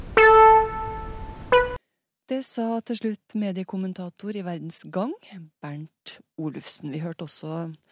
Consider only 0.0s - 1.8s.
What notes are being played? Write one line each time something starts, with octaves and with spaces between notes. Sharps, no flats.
A4
B4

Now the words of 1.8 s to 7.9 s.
Det sa til slutt mediekommentator i Verdens Gang, Bernt Olufsen. Vi hørte også